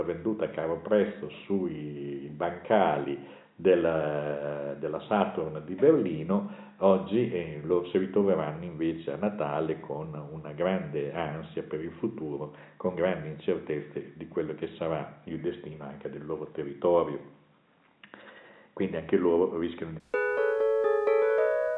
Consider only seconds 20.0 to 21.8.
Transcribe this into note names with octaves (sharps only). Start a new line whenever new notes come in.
G#4 B4
A4 C#5
A4 C#5
G#4
A4 C#5
B4
C#5
B4 D#5